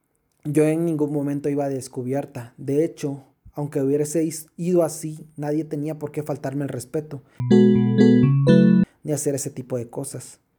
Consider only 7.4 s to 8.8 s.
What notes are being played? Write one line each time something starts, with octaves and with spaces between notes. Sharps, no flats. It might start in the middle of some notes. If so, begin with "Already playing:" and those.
Already playing: B2
G#3 B3 F#4 A4
B2
G#3 B3 F#4 A4
C#3
F#3 A3 E4 B4